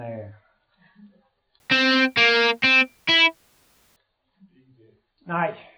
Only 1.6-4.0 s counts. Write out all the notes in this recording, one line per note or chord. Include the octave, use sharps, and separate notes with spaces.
C4
A#3
C4
E4